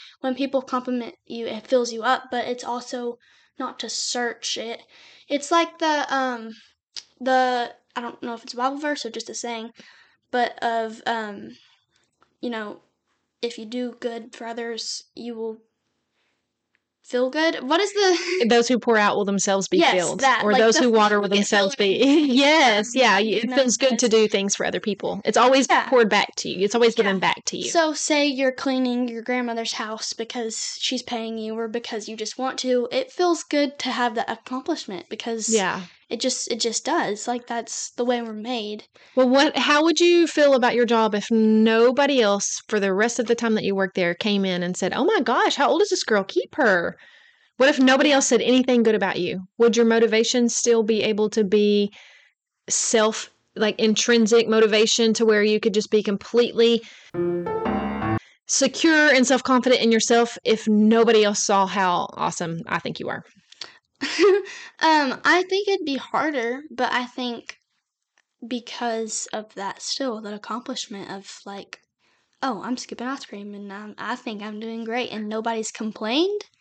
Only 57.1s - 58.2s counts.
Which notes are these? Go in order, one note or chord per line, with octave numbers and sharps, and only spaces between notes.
F3
A4
C#2
A2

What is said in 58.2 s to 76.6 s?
secure and self-confident in yourself if nobody else saw how awesome I think you are. um, I think it'd be harder, but I think because of that, still that accomplishment of like, oh, I'm skipping ice cream and um, I think I'm doing great, and nobody's complained.